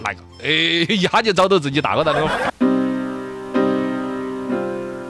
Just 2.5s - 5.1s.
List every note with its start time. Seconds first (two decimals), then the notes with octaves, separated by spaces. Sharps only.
2.61 C3 G3 C4 D#4
3.54 C3 G3 C4 D#4
4.49 C3 G3 C4 F4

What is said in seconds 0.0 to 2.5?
哎，一下就找到自己大哥大那个号